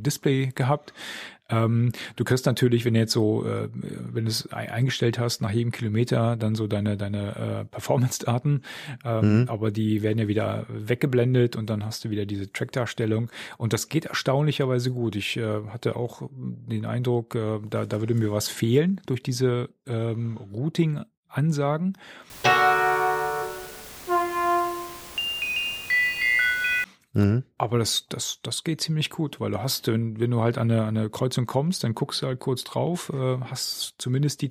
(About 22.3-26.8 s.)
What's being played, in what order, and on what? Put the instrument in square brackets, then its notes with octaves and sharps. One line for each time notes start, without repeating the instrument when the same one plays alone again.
[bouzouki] D3 F#4 A#4
[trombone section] F4
[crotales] F7
D#7
F7
B6
C7
F#6
D#7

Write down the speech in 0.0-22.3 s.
Display gehabt. Ähm, du kriegst natürlich, wenn du jetzt so, äh, wenn du es eingestellt hast, nach jedem Kilometer dann so deine deine äh, Performance-Daten, ähm, mhm. aber die werden ja wieder weggeblendet und dann hast du wieder diese Track-Darstellung und das geht erstaunlicherweise gut. Ich äh, hatte auch den Eindruck, äh, da, da würde mir was fehlen durch diese ähm, Routing-Ansagen.